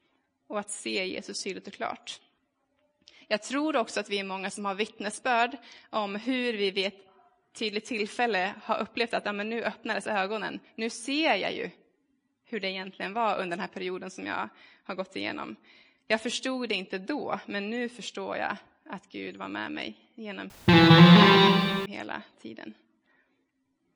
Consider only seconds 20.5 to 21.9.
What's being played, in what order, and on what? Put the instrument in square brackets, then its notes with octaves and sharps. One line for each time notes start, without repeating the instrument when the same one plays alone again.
[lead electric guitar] F3
E3
E3
F3
G#3
G3